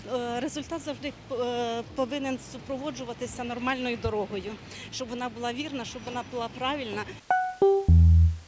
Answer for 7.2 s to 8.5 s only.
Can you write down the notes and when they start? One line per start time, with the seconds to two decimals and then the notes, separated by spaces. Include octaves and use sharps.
7.31 F#5
7.62 G4
7.88 E2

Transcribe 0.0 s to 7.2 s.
Е, Результат завжди е, повинен супроводжуватися нормальною дорогою, щоб вона була вірна, щоб вона була правильна,